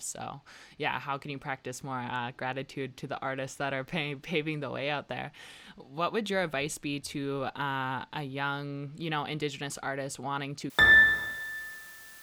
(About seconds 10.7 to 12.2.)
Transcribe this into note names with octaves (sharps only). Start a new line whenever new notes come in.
A6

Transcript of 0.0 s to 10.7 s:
So, yeah, how can you practice more uh, gratitude to the artists that are pay- paving the way out there? What would your advice be to uh, a young, you know, indigenous artist wanting to